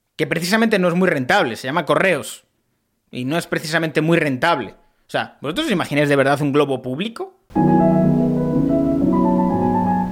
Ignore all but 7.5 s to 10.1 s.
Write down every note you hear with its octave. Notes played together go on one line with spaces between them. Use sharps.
D#3 F#3 B3 E4 G#5
G#5
E5
E5
D#3 G#3 B3 D#4
B4
B4
E2 C#3 E3 B4
E5
E5
B2 F#3 C#4 E4 C#5
B5
A5
A5
G#2 F#3 B3 G#5
G#5
A5
G#5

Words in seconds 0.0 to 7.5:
que precisamente no es muy rentable, se llama correos. Y no es precisamente muy rentable. O sea, ¿vosotros os imagináis de verdad un globo público?